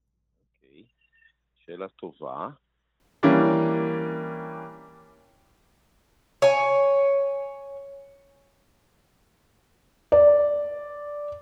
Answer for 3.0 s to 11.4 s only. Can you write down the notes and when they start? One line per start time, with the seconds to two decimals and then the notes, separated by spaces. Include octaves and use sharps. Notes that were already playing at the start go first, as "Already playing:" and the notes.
3.23 E3 G3 A#3 C#4 D4
6.42 C#5 G#5
10.12 D5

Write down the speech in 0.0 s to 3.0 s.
אוקיי, שאלה טובה.